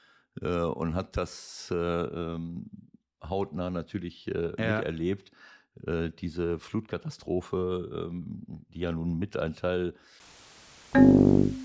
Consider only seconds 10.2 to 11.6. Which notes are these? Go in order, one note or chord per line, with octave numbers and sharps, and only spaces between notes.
G1 C4 C#5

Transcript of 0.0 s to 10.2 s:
äh, und hat das äh, ähm, hautnah natürlich äh, Ja. miterlebt. Äh, diese Flutkatastrophe, ähm, die ja nun mit ein Teil